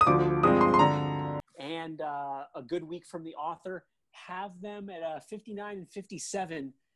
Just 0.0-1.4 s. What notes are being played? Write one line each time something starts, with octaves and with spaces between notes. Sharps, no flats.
D#6
D2 D3 F3 D6
G2 F3 G#3 C4 D#6
C6
C6
D3 A#5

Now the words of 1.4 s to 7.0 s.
and uh, a good week from the author. Have them at uh, 59 and 57.